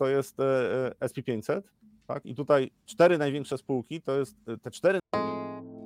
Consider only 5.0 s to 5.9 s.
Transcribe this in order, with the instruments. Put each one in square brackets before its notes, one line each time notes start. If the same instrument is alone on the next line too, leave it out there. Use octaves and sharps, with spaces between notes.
[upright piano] A2 F3 A3 C4 D#4 [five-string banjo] G#3